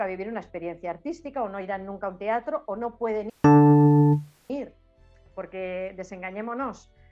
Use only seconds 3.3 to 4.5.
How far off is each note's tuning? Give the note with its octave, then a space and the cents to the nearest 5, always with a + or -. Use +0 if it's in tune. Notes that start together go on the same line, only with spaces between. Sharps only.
D3 +0 A5 +0